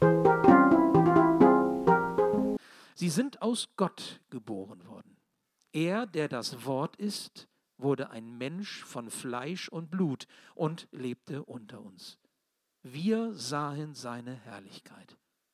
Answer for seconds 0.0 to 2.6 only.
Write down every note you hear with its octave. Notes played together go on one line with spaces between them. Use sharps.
E3 G#4 C5
G4 A#4
G4
G3 C4 C#4 F4
E4
E3 G4
F4
E4 G4
G3 C4 F4 G#4
F3 G4 A#4
G#4 C5
G#3 C4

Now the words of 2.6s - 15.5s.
Sie sind aus Gott geboren worden. Er, der das Wort ist, wurde ein Mensch von Fleisch und Blut und lebte unter uns. Wir sahen seine Herrlichkeit.